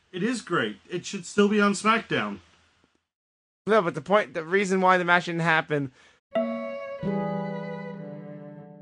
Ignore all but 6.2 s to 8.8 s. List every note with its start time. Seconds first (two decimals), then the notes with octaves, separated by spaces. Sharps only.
6.35 A#3 C#5 E5
7.03 E3 G3 G#4 B4
7.98 D3